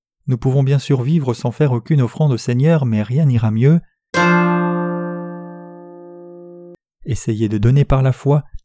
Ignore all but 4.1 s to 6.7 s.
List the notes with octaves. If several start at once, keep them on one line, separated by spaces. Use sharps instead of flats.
F3 D4 C5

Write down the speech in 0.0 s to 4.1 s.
Nous pouvons bien sûr vivre sans faire aucune offrande au Seigneur, mais rien n'ira mieux.